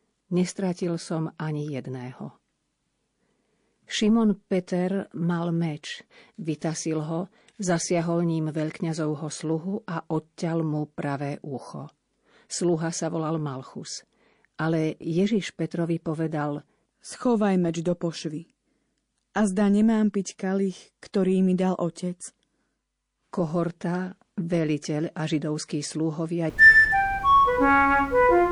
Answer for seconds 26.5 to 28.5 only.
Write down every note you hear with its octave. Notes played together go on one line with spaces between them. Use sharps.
A6
G5
C#6
B4
C#4
B4
F4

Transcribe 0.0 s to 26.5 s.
nestratil som ani jedného. Šimon Peter mal meč, vytasil ho, zasiahol ním veľkňazovho sluhu a odťal mu pravé ucho. Sluha sa volal Malchus. Ale Ježiš Petrovi povedal Schovaj meč do pošvy. A zda nemám piť kalich, ktorý mi dal otec. Kohorta Veliteľ a židovskí slúhovia